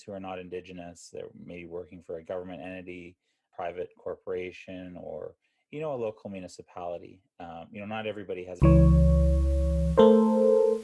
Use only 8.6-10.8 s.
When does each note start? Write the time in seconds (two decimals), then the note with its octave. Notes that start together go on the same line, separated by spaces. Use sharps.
8.62 C#2 E3 C#5
9.98 A3 A4 A#4 C5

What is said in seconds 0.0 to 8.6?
who are not indigenous. They're maybe working for a government entity, private corporation, or you know a local municipality um, you know not everybody has